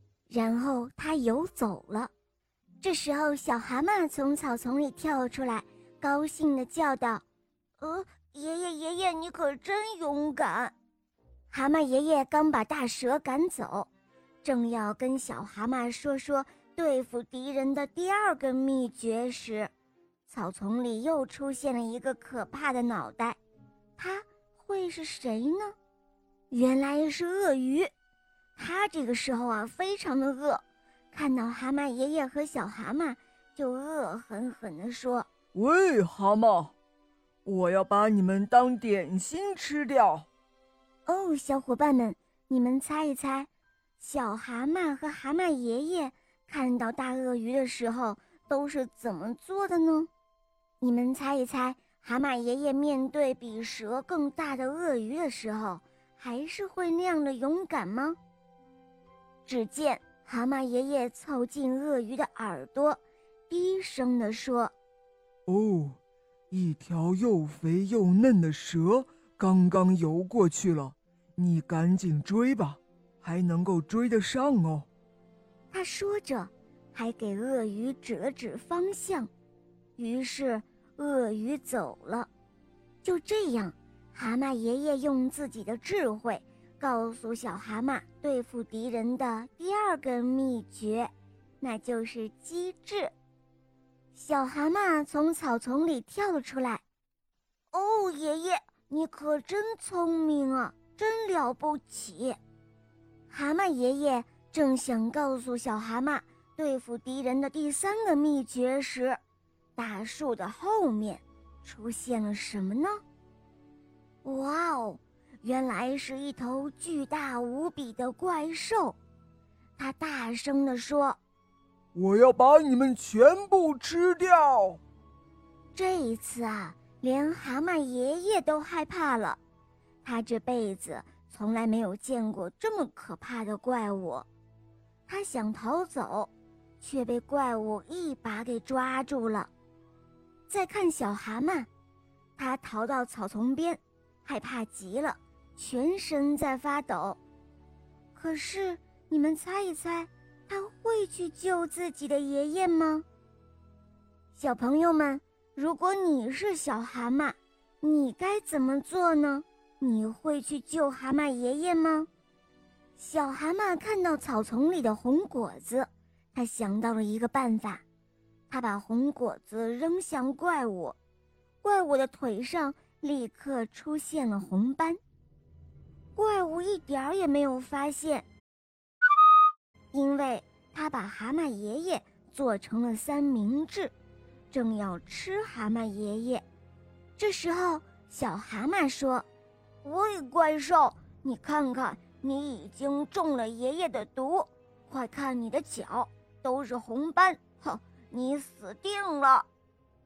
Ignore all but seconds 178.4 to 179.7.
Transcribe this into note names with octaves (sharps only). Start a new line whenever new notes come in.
F#6
D6
D#6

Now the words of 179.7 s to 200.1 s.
因为他把蛤蟆爷爷做成了三明治，正要吃蛤蟆爷爷。这时候，小蛤蟆说：“喂，怪兽，你看看，你已经中了爷爷的毒，快看你的脚都是红斑，哼，你死定了！”